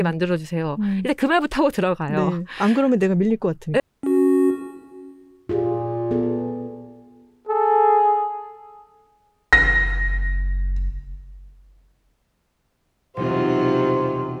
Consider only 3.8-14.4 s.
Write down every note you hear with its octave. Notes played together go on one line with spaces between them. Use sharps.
C#4 F#4
A#2 F4 G4 G#4
B3 G#4 A4
G#4 A4
F#1 A#6
E1 C3 F#3 G3 D#4 F4 G4 C5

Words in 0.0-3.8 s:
만들어 주세요. 일단 그 말부터 하고 들어가요. 네. 안 그러면 내가 밀릴 것 같으니까.